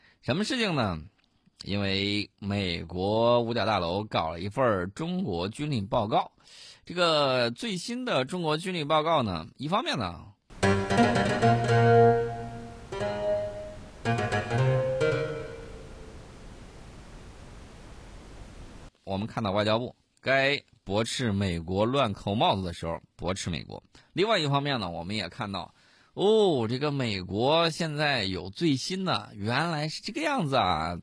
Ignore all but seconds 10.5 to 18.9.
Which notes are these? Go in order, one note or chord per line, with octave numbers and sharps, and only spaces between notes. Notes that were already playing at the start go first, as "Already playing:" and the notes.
G2 G3
G2 G3
A#3
G#2 G#3
G2 G3
G3
G#2 G#3
A#2 A#3
G#3
A#2 A#3
G3
G#2 G#3
A#2 A#3
G#2 G#3
G#2 G#3
A#2
C3
D#3
D3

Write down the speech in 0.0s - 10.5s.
什么事情呢？因为美国五角大楼搞了一份中国军力报告。这个最新的中国军力报告呢，一方面呢，